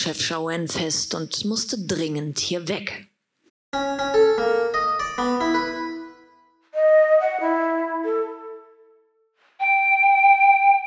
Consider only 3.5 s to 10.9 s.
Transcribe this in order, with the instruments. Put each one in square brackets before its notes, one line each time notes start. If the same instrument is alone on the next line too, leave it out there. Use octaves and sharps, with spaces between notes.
[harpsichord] C#4
C#4
A4
A#3
D#5
D5
B3
E4
B4
[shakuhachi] D#5
F#5
E4
A4
[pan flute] G5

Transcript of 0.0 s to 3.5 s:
Chef Shaoen fest und musste dringend hier weg.